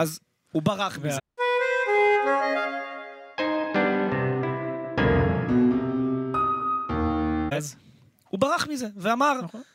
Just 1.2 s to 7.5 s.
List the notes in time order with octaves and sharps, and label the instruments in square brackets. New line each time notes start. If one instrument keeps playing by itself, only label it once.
[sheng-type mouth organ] B4
C5
G#4
C#4
D#5
F5
[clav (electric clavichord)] D#4 C5 G#5
G3 B3 D4
C3
E4
C2 F2 B2 D3 A#3 G#5
[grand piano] B2
C3
D#6
D#2